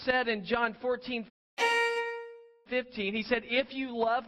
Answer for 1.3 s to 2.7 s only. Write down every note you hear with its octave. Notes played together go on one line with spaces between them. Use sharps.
A#4